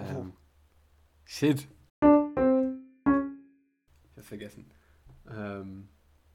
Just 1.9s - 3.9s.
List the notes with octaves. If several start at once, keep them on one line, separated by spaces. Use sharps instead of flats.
D4
C4
C#4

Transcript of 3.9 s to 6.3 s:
ich hab's vergessen. Ähm,